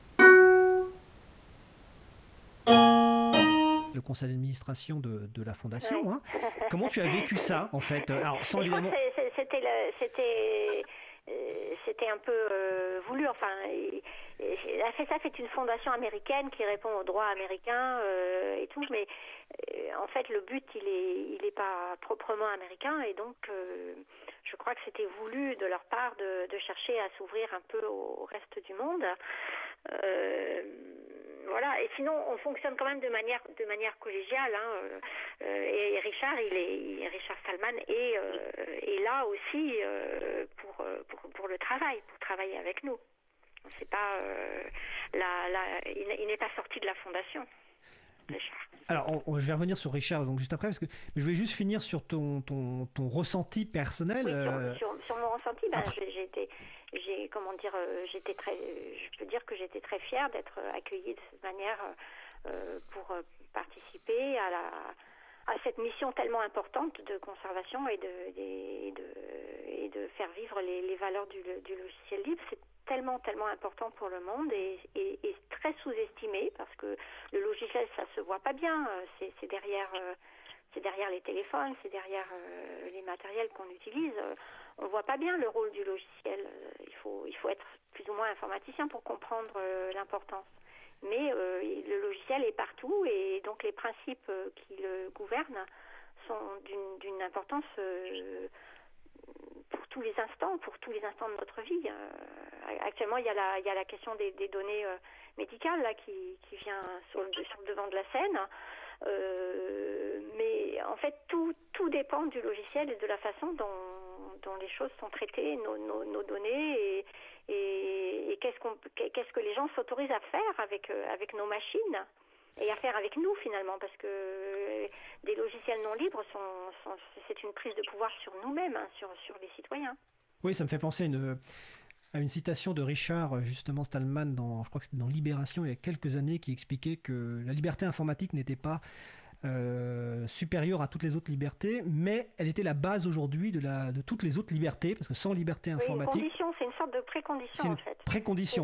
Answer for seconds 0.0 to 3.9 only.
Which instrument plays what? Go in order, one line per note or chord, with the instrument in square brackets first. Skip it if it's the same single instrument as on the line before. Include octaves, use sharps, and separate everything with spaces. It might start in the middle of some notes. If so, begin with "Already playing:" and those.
[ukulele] F#4
[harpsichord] A#3 G#5
[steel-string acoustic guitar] D#4 A#5 [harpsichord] D#5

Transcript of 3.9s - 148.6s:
le conseil d'administration de, de, la fondation. Hein. Comment tu as vécu ça, en fait? Alors, sans évidemment... C'était c'était euh, c'était un peu euh, voulu. Enfin, la FSF est une fondation américaine qui répond aux droits américains euh, et tout, mais en fait, le but, il est, il est pas proprement américain, et donc, je crois que c'était voulu de leur part de, de chercher à s'ouvrir un peu au reste du monde voilà. Et sinon, on fonctionne quand même de manière de manière collégiale. Hein, euh, euh, et Richard, il est Richard Salman est, euh, là aussi pour, pour, le travail, pour travailler avec nous. C'est pas la, il n'est pas sorti de la fondation. Alors, je vais revenir sur Richard donc juste après, parce que je voulais juste finir sur ton, ton, ton ressenti personnel. sur, sur, mon ressenti, ben, j'ai j'ai comment dire, euh, j'étais très, je peux dire que j'étais très fière d'être accueillie de cette manière euh, pour euh, participer à la à cette mission tellement importante de conservation et de, et de, et de faire vivre les, les valeurs du, du, logiciel libre. C'est tellement, tellement important pour le monde et, très sous-estimé parce que le logiciel, ça se voit pas bien. C'est derrière c'est derrière les téléphones, c'est derrière euh, les matériels qu'on utilise. Euh, on voit pas bien le rôle du logiciel. Euh, il, faut, il faut être plus ou moins informaticien pour comprendre l'importance. Mais le logiciel est partout et donc les principes qui le gouvernent sont d'une importance pour tous les instants, pour tous les instants de notre vie. Actuellement, il y a la, question des, données médicales là, qui, vient sur le, devant de la scène. Euh, mais en fait, tout, dépend du logiciel et de la façon dont, les choses sont traitées, nos, données, et, qu'est-ce, que les gens s'autorisent à faire avec, euh, avec nos machines et à faire avec nous finalement, parce que des logiciels non libres, c'est une prise de pouvoir sur nous-mêmes, hein, sur, sur les citoyens. Oui, ça me fait penser à une à une citation de Richard justement Stallman dans, dans Libération il y a quelques années, qui expliquait que la liberté informatique n'était pas euh, supérieure à toutes les autres libertés, mais elle était la base aujourd'hui de, la, de toutes les autres libertés, parce que sans liberté informatique... Oui, c'est une sorte de précondition en fait. Précondition,